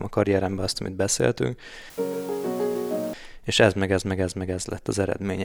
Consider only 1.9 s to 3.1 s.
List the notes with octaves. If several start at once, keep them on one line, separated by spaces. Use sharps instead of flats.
C#3 F#3 A#4
A#4
G#4
B2 F#3 F#4
G#4
F#4
A#2 F#3 D#4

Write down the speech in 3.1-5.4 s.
és ez meg ez meg ez meg ez lett az eredménye.